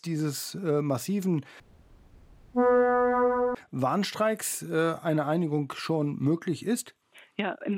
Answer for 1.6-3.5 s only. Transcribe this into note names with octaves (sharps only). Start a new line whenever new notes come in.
B3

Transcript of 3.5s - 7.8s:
Warnstreiks äh, eine Einigung schon möglich ist? Ja, im